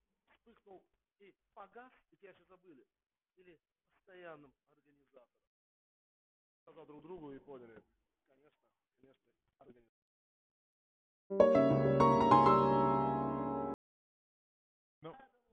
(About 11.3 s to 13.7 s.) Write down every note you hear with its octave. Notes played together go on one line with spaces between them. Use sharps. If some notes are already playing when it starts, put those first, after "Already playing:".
Already playing: G3
A#3 C#5
C#3 E5
C#2
G3
A#3 A#5 C#6
C#3 A#5
C#2 G#5 C6
G3 C6 E6